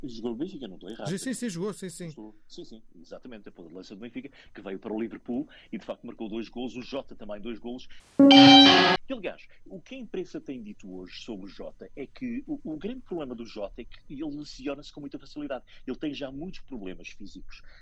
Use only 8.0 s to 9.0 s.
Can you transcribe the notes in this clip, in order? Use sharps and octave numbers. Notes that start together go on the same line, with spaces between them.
C#4
C3 G5
G5
F3 F#3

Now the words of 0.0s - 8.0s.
Jogou no Benfica, não estou errado. Sim, sim, sim, jogou, sim, sim. Sim, sim, exatamente. Depois da lança do Benfica, que veio para o Liverpool e de facto marcou dois gols. O Jota também dois gols.